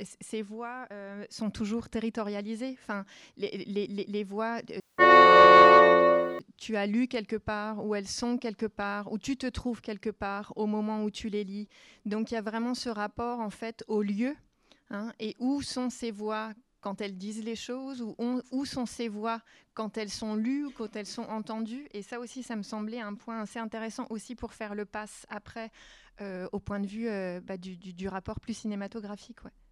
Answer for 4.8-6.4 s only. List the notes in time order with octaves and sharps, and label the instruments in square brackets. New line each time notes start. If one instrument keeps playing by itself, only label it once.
[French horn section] F2 D5 [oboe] F#4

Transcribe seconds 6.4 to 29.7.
tu as lu quelque part ou elles sont quelque part ou tu te trouves quelque part au moment où tu les lis. Donc il y a vraiment ce rapport en fait au lieu. Hein, et où sont ces voix quand elles disent les choses où sont ces voix quand elles sont lues ou quand elles sont entendues. Et ça aussi, ça me semblait un point assez intéressant aussi pour faire le pass après euh, au point de vue euh, bah, du, rapport plus cinématographique.